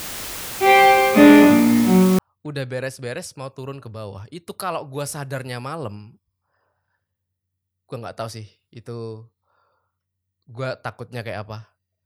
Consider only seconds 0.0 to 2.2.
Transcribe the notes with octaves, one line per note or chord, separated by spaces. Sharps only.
G4 C5
G#3 D4
A#2
F#3